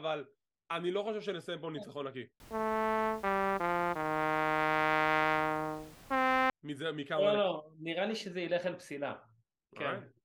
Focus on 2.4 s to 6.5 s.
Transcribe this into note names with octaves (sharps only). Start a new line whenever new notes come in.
A3
G3
F3
D#3
C4